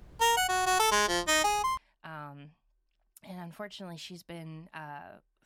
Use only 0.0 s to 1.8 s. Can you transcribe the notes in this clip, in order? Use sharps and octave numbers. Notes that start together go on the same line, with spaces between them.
A#4
F#5
F#4
F#4
A4
G#3
F3
D#4
G#4
C6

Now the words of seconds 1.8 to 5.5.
Um, and unfortunately, she's been uh,